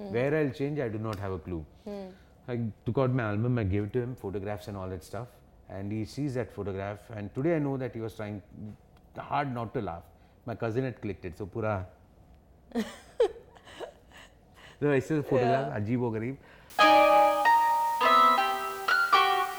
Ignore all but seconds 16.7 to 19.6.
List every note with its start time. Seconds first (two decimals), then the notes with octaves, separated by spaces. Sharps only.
16.79 D#4 D5 D#5 G#5
17.45 A#5
18.01 B3 C4 E5
18.38 G4
18.88 F6 F#6
19.13 F#4 G4 C#6 D6